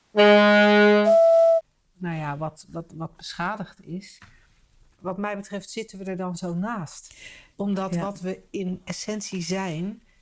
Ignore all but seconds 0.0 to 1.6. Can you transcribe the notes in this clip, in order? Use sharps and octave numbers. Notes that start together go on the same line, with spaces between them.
G#3
E5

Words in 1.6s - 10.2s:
nou ja, wat, wat, wat beschadigd is. Wat mij betreft zitten we er dan zo naast. Omdat Ja. wat we in essentie zijn,